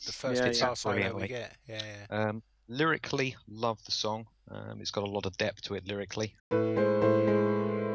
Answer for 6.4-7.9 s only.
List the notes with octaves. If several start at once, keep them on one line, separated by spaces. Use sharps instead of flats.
A2 B4
G#3 C5
A2 C5
G#3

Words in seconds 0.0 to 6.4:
The first Yeah, guitar yeah. solo we Brilliantly. get. Yeah, yeah. Um, lyrically, love the song. Um, it's got a lot of depth to it lyrically.